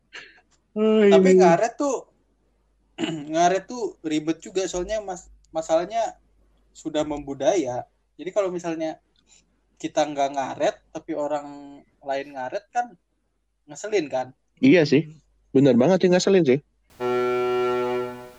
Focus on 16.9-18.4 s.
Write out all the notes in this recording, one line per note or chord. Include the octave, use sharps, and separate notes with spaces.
B2